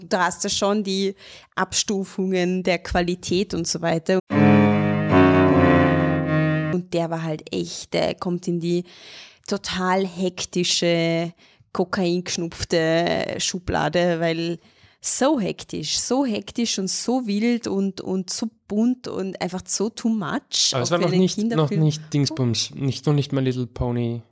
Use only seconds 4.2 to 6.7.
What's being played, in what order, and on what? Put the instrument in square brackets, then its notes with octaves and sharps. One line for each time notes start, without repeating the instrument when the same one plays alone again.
[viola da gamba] G#2 [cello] D3
[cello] D#3
[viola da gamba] F#2
[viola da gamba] F2 [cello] D3
[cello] D#3
D#3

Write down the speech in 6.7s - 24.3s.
Und der war halt echt, der kommt in die total hektische, kokaingeschnupfte Schublade, weil so hektisch, so hektisch und so wild und, und so bunt und einfach so too much. Aber es war noch nicht, noch nicht Dingsbums, nicht, noch nicht mal Little Pony.